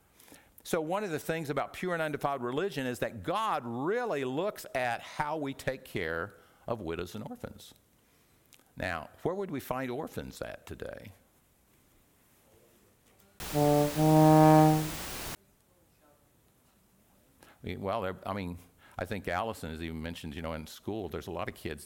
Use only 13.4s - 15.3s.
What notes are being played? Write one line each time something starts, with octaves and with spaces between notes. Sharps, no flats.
D3
D#3